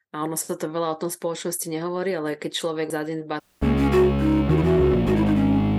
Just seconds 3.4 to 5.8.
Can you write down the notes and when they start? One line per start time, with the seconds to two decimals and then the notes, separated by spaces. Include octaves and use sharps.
3.62 C#2 C#3 A#3
3.77 C#4
3.92 F#4
4.20 D#4
4.49 D#2 D#3 F#4
4.57 E4
4.63 E2 E3 F#4
4.78 C#2 C#3
4.92 A#1 A#2
5.07 G#1 G#2 F#4
5.16 E4
5.26 D#4
5.36 C#4